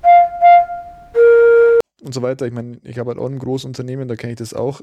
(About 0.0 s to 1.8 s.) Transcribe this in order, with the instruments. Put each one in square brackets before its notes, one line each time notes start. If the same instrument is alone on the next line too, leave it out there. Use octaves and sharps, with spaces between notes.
[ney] F5
F5
A#4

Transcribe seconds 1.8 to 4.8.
und so weiter. Ich meine, ich habe halt auch ein großes Unternehmen, da kenne ich das auch.